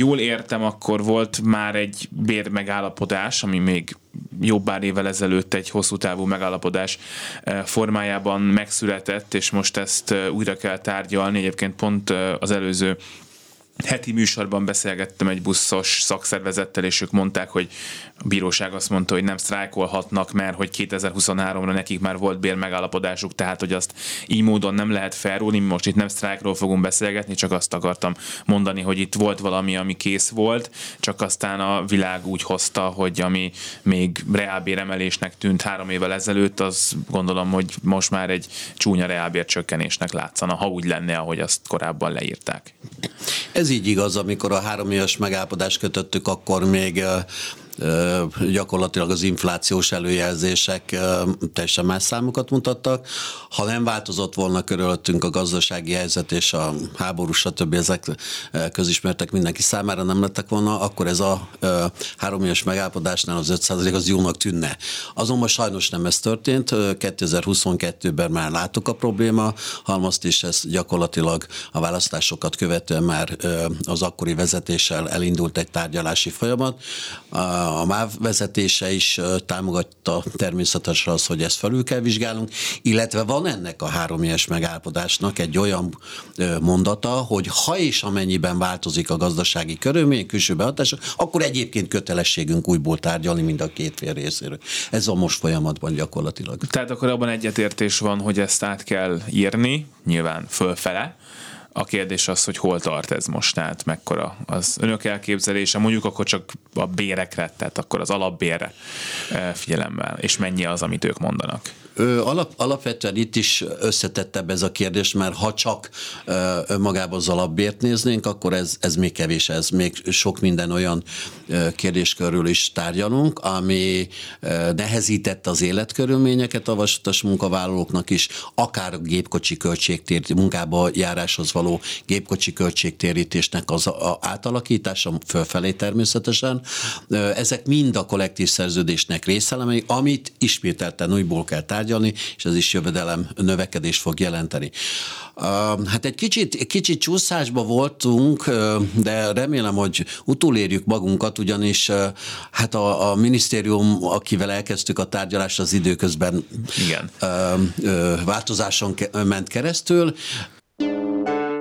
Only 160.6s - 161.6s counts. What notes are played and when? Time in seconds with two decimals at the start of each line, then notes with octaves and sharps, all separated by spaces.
160.80 G#2 D4
161.26 D3 F#5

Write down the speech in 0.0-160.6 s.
jól értem, akkor volt már egy bérmegállapodás, ami még jobb pár évvel ezelőtt egy hosszú távú megállapodás eh, formájában megszületett, és most ezt eh, újra kell tárgyalni. Egyébként pont eh, az előző heti műsorban beszélgettem egy buszos szakszervezettel, és ők mondták, hogy a bíróság azt mondta, hogy nem sztrájkolhatnak, mert hogy 2023-ra nekik már volt bérmegállapodásuk, tehát hogy azt így módon nem lehet felrúni. Most itt nem sztrájkról fogunk beszélgetni, csak azt akartam mondani, hogy itt volt valami, ami kész volt, csak aztán a világ úgy hozta, hogy ami még reálbéremelésnek tűnt három évvel ezelőtt, az gondolom, hogy most már egy csúnya reálbér csökkenésnek látszana, ha úgy lenne, ahogy azt korábban leírták. Ez így igaz, amikor a három éves megállapodást kötöttük, akkor még gyakorlatilag az inflációs előjelzések teljesen más számokat mutattak. Ha nem változott volna körülöttünk a gazdasági helyzet és a háború, stb. ezek közismertek mindenki számára nem lettek volna, akkor ez a három éves megállapodásnál az 5% az jónak tűnne. Azonban sajnos nem ez történt. 2022-ben már látok a probléma, halmazt is ez gyakorlatilag a választásokat követően már az akkori vezetéssel elindult egy tárgyalási folyamat MÁV vezetése is támogatta természetesen az, hogy ezt felül kell vizsgálnunk, illetve van ennek a három éves megállapodásnak egy olyan mondata, hogy ha és amennyiben változik a gazdasági körülmény, külső behatások, akkor egyébként kötelességünk újból tárgyalni mind a két fél részéről. Ez a most folyamatban gyakorlatilag. Tehát akkor abban egyetértés van, hogy ezt át kell írni, nyilván fölfele, a kérdés az, hogy hol tart ez most, tehát mekkora az önök elképzelése, mondjuk akkor csak a bérekre, tehát akkor az alapbérre eh, figyelemmel, és mennyi az, amit ők mondanak. Alap, alapvetően itt is összetettebb ez a kérdés, mert ha csak önmagában az alapbért néznénk, akkor ez, ez még kevés, ez még sok minden olyan kérdéskörül is tárgyalunk, ami nehezítette az életkörülményeket a vasutas munkavállalóknak is, akár a gépkocsi költségtér, munkába járáshoz való gépkocsi költségtérítésnek az átalakítása fölfelé természetesen. Ezek mind a kollektív szerződésnek részelemei, amit ismételten újból kell tárgyalni, tárgyalni, és ez is jövedelem növekedés fog jelenteni. Hát egy kicsit, kicsit csúszásba voltunk, de remélem, hogy utolérjük magunkat, ugyanis hát a, a minisztérium, akivel elkezdtük a tárgyalást, az időközben Igen. változáson ment keresztül.